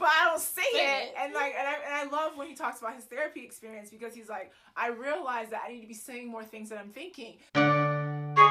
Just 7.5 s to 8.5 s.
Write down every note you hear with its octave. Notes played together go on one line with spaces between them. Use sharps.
D3 D5 F#5
G#4 C#6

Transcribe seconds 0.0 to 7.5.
but I don't say, say it. it. And like, and I, and I love when he talks about his therapy experience because he's like, I realize that I need to be saying more things that I'm thinking,